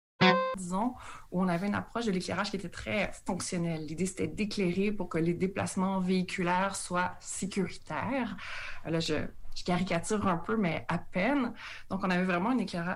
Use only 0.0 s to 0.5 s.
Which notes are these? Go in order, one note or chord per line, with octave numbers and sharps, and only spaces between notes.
F#3 C5